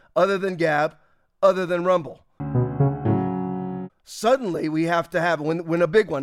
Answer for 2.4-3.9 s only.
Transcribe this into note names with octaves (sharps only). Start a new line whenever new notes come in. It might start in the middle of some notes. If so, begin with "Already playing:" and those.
Already playing: D2 D3 C#4
B2
C#3
A2 C#3 F#3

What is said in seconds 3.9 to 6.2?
Suddenly, we have to have when, when a big one.